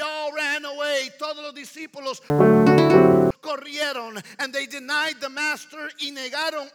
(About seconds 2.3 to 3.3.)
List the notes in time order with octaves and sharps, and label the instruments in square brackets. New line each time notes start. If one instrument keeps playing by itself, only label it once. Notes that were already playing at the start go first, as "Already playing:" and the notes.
Already playing: [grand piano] D3
F#3 A3
[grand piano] D3 [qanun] F#4
[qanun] E4
[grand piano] F#3 C4 G4 [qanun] F#4